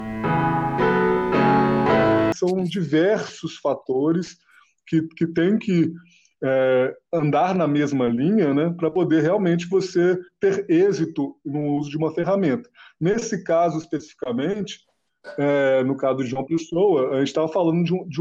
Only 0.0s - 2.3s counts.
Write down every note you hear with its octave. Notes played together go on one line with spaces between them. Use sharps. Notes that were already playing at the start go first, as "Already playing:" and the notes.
Already playing: A2
C#3 E3 B3
F#3 B3 A4
C#3 F#3 A3 C#4
A2 A3 E4 B4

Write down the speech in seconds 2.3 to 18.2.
são diversos fatores que, que têm que é, andar na mesma linha né, para poder realmente você ter êxito no uso de uma ferramenta. Nesse caso especificamente, é, no caso de João Pessoa, a gente estava falando de um, de,